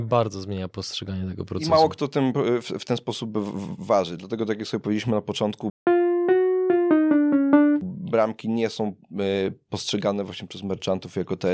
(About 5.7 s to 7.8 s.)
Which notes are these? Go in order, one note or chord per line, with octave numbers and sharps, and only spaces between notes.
F4
F#4
F4
D#4
D4
C#4
D4